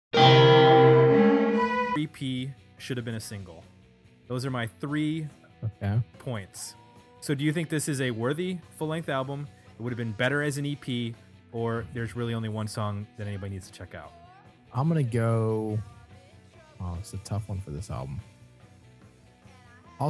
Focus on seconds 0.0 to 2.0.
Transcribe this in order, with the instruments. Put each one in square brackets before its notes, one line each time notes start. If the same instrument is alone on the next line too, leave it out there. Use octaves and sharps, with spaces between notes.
[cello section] C3 E4 [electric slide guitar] A#4 G5
[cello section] G#3 A3 C#4
B4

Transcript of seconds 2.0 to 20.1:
EP, should have been a single. Those are my three okay, points. So, do you think this is a worthy full length album? It would have been better as an EP, or there's really only one song that anybody needs to check out? I'm gonna go. Oh, it's a tough one for this album. I'll